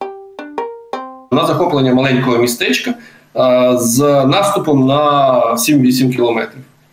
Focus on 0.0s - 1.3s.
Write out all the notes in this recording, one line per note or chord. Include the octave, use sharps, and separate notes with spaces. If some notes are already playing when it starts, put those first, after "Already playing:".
G4
D4
A#4
C4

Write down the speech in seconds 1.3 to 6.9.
На захоплення маленького містечка з наступом на 7-8 кілометрів.